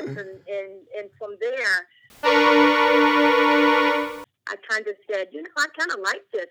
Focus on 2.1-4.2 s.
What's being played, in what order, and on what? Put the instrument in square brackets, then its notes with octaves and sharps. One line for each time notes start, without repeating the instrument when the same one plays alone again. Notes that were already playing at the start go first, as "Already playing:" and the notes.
[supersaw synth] D4 A#4 B4 C#6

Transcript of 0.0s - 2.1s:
And, and, and from there,